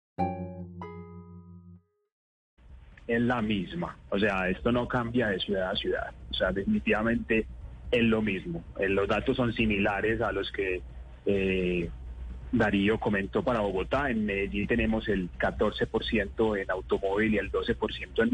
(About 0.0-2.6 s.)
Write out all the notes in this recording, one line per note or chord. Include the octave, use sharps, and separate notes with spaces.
F#2 F3 C#5 G5 G#5
G#4 B5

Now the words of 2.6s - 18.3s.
Es la misma. O sea, esto no cambia de ciudad a ciudad. O sea, definitivamente es lo mismo. Eh, los datos son similares a los que... Eh, Darío comentó para Bogotá, en Medellín tenemos el 14% en automóvil y el 12% en